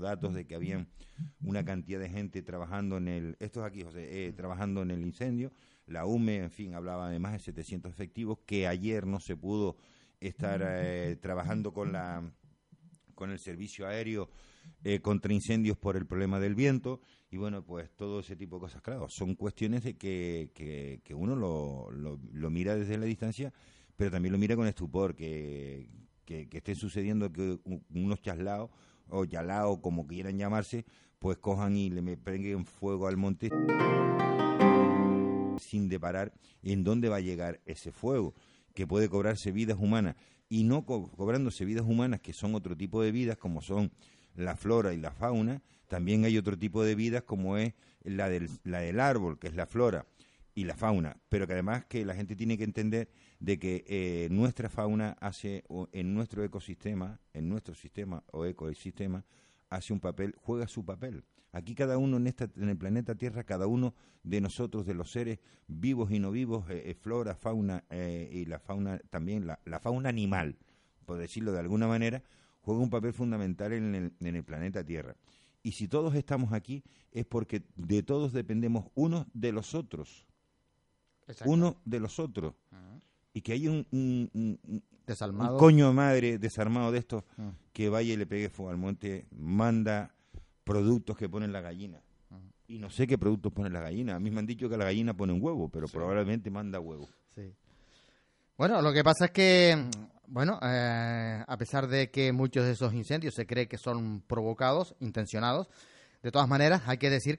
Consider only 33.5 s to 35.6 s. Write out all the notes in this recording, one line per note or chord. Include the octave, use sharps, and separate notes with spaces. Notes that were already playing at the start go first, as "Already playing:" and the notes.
Already playing: C3 D#3 A#3 D#5
A#4
C3 F3 A#3 C5
G4
D#4
G2 G3 C4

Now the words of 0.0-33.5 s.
datos de que habían una cantidad de gente trabajando en el, esto es aquí José, eh, trabajando en el incendio, la UME, en fin, hablaba de más de 700 efectivos, que ayer no se pudo estar eh, trabajando con, la, con el servicio aéreo eh, contra incendios por el problema del viento. Y bueno, pues todo ese tipo de cosas, claro, son cuestiones de que, que, uno lo, lo, mira desde la distancia, pero también lo mira con estupor, que, que, que esté sucediendo que unos chaslados o yalao, como quieran llamarse, pues cojan y le prenden fuego al monte